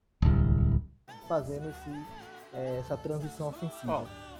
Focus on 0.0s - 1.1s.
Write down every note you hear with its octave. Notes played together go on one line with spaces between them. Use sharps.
D1 C2